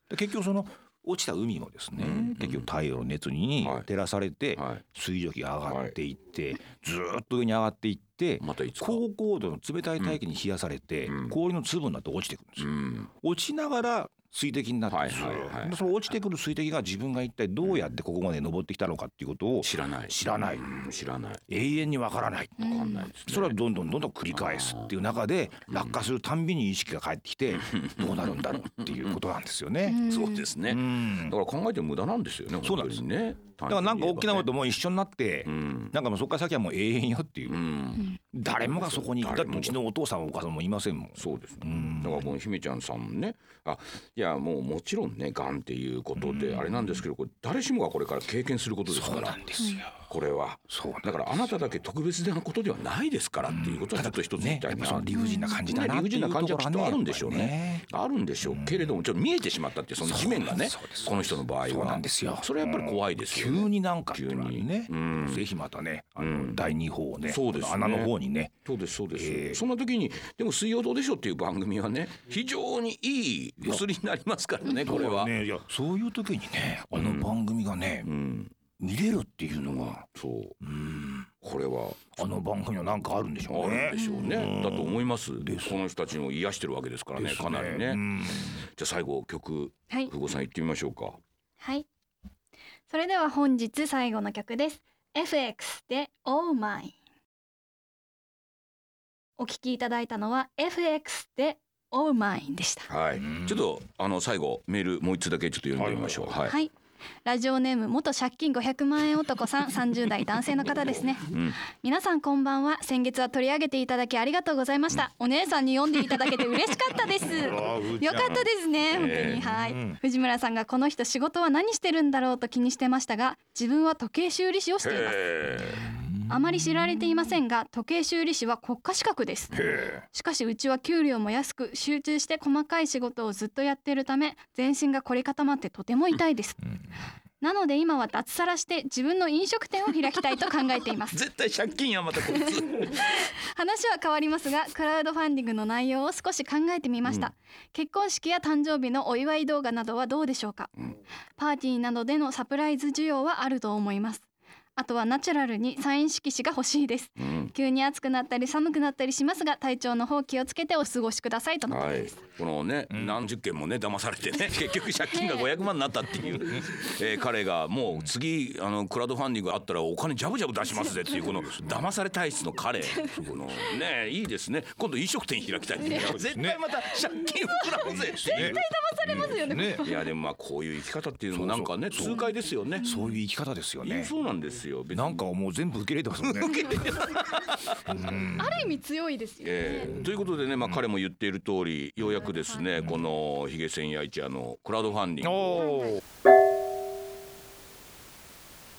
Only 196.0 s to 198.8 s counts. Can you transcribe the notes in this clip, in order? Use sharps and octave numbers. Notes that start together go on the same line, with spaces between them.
G4 D#5 E5 F#5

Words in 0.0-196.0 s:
結局その落ちた海もですね、うん、結局太陽の熱に照らされて水蒸気が上がっていって、ずっと上に上がっていって、高高度の冷たい大気に冷やされて、氷の粒になって落ちてくるんですよ。落ちながら水滴になってはいはいはい、その落ちてくる水滴が自分が一体どうやってここまで登ってきたのかっていうことを知らない。知らない、知らない。永遠にわからない、うん、それはどんどんどんどん繰り返すっていう中で落下するたんびに意識が返ってきてどうなるんだろうっていうことなんですよね。そうですね、だから考えても無駄なんですよねそうなんです。ねだからなんか大きなことも一緒になって、うん、なんかもうそこから先はもう永遠よっていう、うん、誰もがそこにだってうちのお父さんお母さんもいませんもん。そうです、ね、うん、だからこの姫ちゃんさんね。あいやもうもちろんねがんっていうことであれなんですけどこれ誰しもがこれから経験することですから。そうなんですよこれは。だからあなただけ特別なことではないですからっていうことはちょっと一つ言いたいな、ね、理不尽な感じだな理不尽な感じはきっとあるんでしょうね。あるんでしょうけれどもちょっと見えてしまったってその地面がねこの人の場合は。そうなんですよ。それはやっぱり怖いですよ急になんか急に。ねぜひまたねあの第二報をねそうです穴の方にね。そうですそうです。そんな時にでも水曜どうでしょうっていう番組はね非常にいい薬になりますからねこれは。ね。いやそういう時にねあの番組がね見れるっていうのが、そう、うん、これはあの番組は何かあるんでしょうね。あるんでしょうね。だと思います。でこの人たちを癒してるわけですからね、かなりね。じゃあ最後曲、はい、久保さん行ってみましょうか。はい。それでは本日最後の曲です。FX で Oh My。お聞きいただいたのは FX で Oh My でした。はい。ちょっとあの最後メールもう一つだけちょっと読んでみましょう。はい、はい ラジオネーム元借金500万円男さん30代男性の方ですね、うん、皆さんこんばんは。先月は取り上げていただきありがとうございました、お姉さんに読んでいただけて嬉しかったです。よかったですね本当に。はい。藤村さんがこの人仕事は何してるんだろうと気にしてましたが自分は時計修理師をしていますあまり知られていませんが時計修理師は国家資格です。しかしうちは給料も安く集中して細かい仕事をずっとやっているため全身が凝り固まってとても痛いです、うん。なので今は脱サラして自分の飲食店を開きたいと考えています。絶対借金やまたこいつ話は変わりますがクラウドファンディングの内容を少し考えてみました、うん、結婚式や誕生日のお祝い動画などはどうでしょうか、うん、パーティーなどでのサプライズ需要はあると思います あとはナチュラルにサイン色紙が欲しいです、うん、急に暑くなったり寒くなったりしますが体調の方気をつけてお過ごしくださいとのことです、はい、このね、うん、何十件もね騙されてね 結局借金が500万になったっていう、えー、彼がもう次あのクラウドファンディングあったらお金ジャブジャブ出しますぜっていうこの騙され体質の彼。このねいいですね。今度飲食店開きたい絶対また借金膨らむぜ絶対騙されますよね、ね、いやでもまあこういう生き方っていうのもなんかね痛快ですよね。そういう生き方ですよね。そうなんですですよ。なんかもう全部受け入れてますもんね。ある意味強いですよね。えーということでね、まあ、彼も言っている通りようやくですね、このヒゲ千夜一夜のクラウドファンディングお